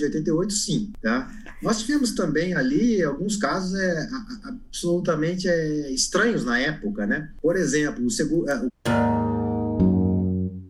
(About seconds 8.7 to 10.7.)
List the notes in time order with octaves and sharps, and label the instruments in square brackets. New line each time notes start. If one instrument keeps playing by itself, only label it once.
[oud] D#2 G#2
[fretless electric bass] F#2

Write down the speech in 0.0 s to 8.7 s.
de 88, sim. Tá? Nós tivemos também ali alguns casos é, absolutamente é, estranhos na época, né? Por exemplo, o, é, o,